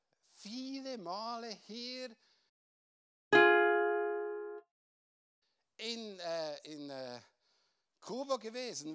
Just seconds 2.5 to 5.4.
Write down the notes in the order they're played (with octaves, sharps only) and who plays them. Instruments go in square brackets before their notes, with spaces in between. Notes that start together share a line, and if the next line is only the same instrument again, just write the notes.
[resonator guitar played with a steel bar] F4 G#4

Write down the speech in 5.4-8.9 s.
in, äh, in äh, Kuba gewesen.